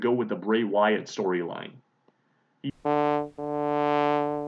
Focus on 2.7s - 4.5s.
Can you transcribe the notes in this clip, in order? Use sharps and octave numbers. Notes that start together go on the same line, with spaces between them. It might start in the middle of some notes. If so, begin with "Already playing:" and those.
D3
D3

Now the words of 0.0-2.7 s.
go with the Bray Wyatt storyline. He